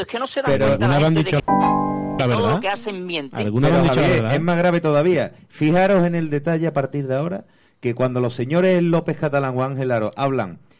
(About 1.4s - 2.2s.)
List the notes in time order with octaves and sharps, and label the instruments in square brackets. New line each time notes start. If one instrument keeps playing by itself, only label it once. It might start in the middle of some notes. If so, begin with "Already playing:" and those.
[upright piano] D3 G3 B3 D4 G5 B5
G#5 C6